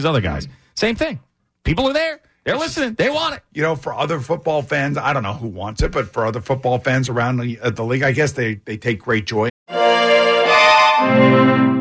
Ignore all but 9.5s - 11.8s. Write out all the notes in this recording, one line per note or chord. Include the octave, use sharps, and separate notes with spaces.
F3 A#3 D5 F5
D#5 F#5 A5 C6 D6 D#6
A2 C3 G3 C4